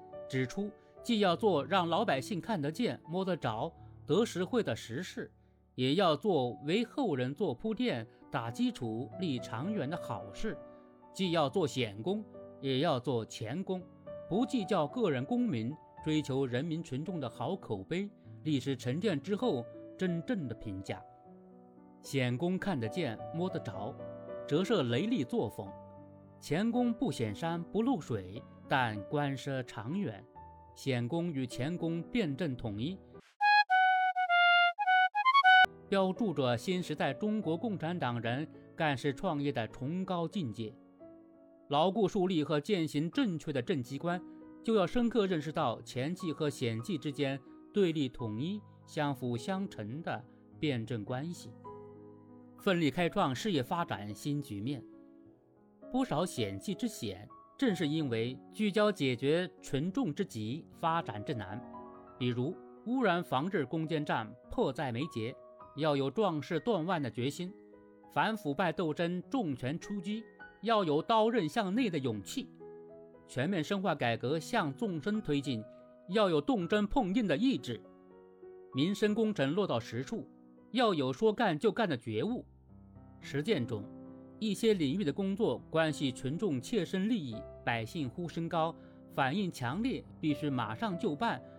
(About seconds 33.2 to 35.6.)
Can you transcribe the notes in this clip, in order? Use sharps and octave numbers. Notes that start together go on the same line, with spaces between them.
G#5
F#5
F#5
F5
G#5
F#5
G#5
C6
C#6
F#5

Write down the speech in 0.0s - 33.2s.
指出既要做让老百姓看得见、摸得着、得实惠的实事，也要做为后人做铺垫、打基础、立长远的好事。既要做险工，也要做前功，不计较个人功名，追求人民群众的好口碑。历史沉淀之后，真正的评价。显功看得见、摸得着，折射雷厉作风；前功不显山不露水，但观涉长远。险功与前功辩证统一，